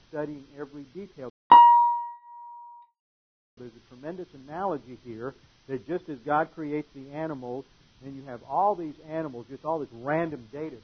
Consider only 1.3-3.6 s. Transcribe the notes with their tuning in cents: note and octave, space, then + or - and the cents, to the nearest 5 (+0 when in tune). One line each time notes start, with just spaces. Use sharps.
A#5 +35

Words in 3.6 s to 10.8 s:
There's a tremendous analogy here that just as God creates the animals, and you have all these animals, just all this random data,